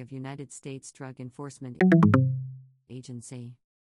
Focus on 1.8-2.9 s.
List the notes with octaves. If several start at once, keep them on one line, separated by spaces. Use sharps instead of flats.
F#3
E3
G#2
C3